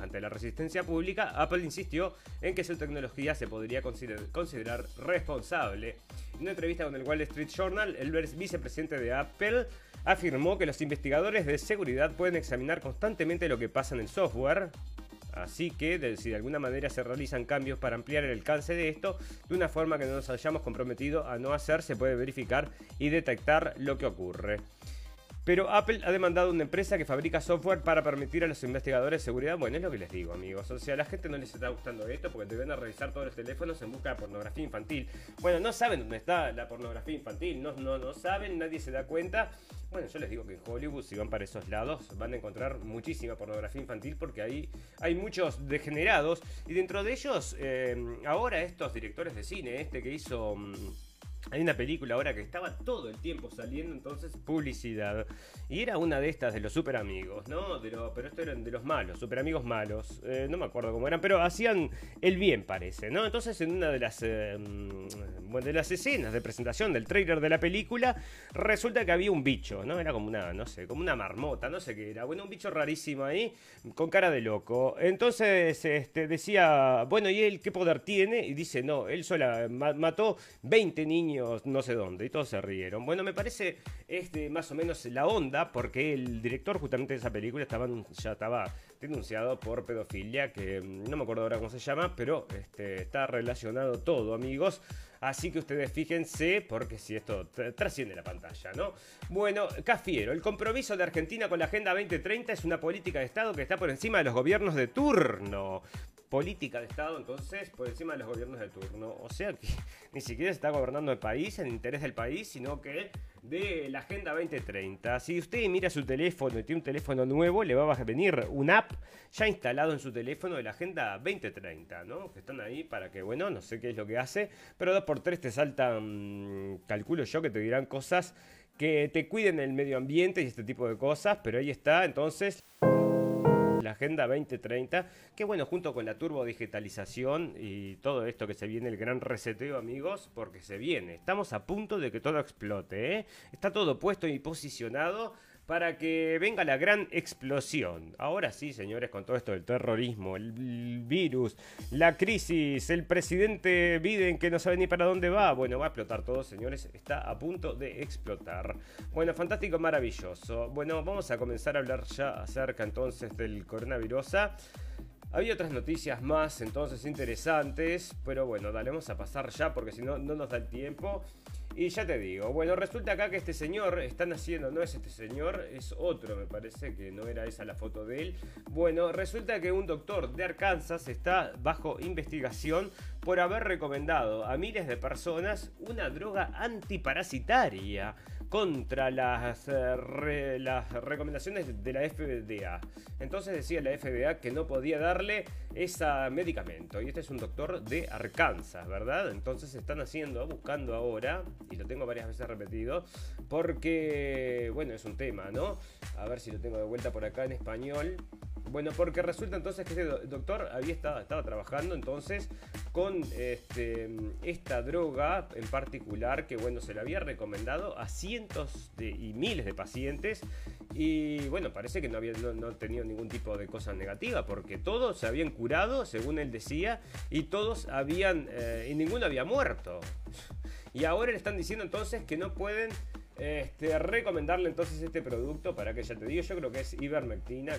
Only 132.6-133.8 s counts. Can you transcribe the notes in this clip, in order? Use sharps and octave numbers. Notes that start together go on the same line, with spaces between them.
C3 E3 G#3 C5
C3 E3 G#3 A#4